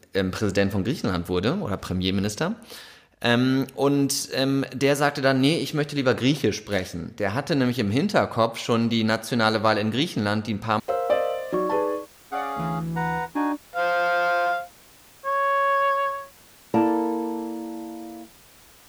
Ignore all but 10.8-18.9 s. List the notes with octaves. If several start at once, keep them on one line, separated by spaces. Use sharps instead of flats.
A#4 C5 F5 E6
C5 D5 D#5
F#3 D#4 D5 C#6
G#4 B4 A5
C#4 G#4 D5 F5 F#5
D2 E3
B4 F#5 A#5
D4 D#4 F#4 G#5
C5 F5
C#5
A#3 E4 A4 A#4 D5 A5